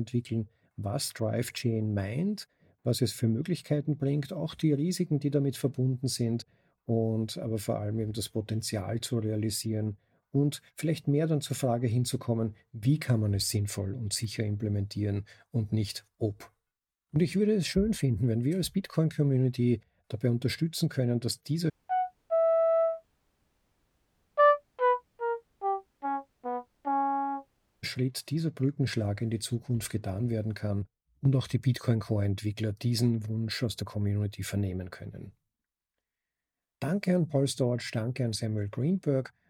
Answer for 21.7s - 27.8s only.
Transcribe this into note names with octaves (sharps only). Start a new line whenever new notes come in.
F#5
E5
D5
B4
A#4
G4
C#4
B3
C#4